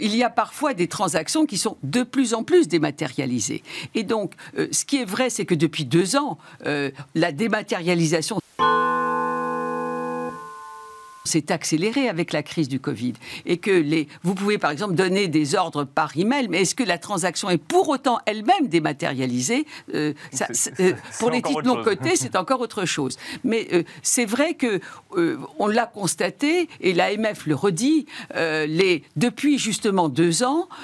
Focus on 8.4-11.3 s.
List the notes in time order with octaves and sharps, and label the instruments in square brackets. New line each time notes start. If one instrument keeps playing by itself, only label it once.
[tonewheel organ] E3 B3 G#5 [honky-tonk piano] A4 [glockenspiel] C6 D6 F#6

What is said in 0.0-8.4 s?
Il y a parfois des transactions qui sont de plus en plus dématérialisées. Et donc, euh, ce qui est vrai, c'est que depuis deux ans, euh, la dématérialisation